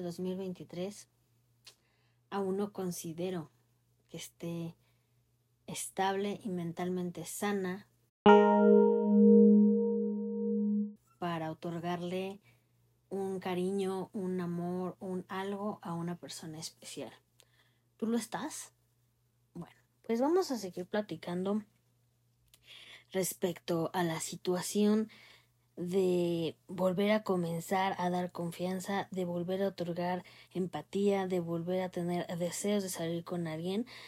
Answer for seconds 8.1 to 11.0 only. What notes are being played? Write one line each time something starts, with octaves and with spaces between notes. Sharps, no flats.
G#3 A#4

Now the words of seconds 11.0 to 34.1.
para otorgarle un cariño, un amor, un algo a una persona especial. ¿Tú lo estás? Bueno, pues vamos a seguir platicando respecto a la situación de volver a comenzar a dar confianza, de volver a otorgar empatía, de volver a tener deseos de salir con alguien,